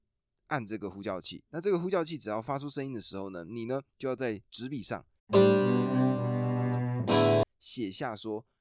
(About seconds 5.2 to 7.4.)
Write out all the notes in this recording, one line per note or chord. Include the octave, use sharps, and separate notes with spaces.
A2 G3 D4 G4 C5
B2
C3
B2
E2 A2 D3 A3 E4